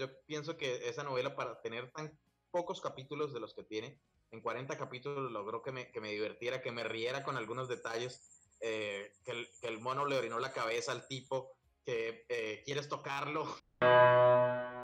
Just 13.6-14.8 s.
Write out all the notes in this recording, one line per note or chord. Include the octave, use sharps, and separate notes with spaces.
B2